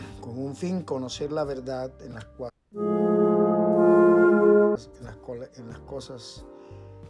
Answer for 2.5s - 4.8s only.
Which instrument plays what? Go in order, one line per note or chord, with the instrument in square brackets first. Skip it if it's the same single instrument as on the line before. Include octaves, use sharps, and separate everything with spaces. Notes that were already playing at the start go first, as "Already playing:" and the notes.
[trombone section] A2 F3 G#3 [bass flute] G#4
[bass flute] F4
[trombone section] G#3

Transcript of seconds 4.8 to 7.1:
en en las cosas